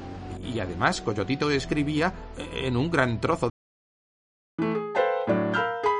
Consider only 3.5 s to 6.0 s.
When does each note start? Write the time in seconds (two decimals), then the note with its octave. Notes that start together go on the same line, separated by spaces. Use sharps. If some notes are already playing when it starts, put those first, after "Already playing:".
4.58 E3 A3
4.75 G#4
4.95 A4 B4 C5 F5 G5 A5
5.27 A2 F#3 D4
5.54 A#4 F5 B5 E6 F6 G6
5.83 G#4 B5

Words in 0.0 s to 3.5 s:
Y además Coyotito escribía en un gran trozo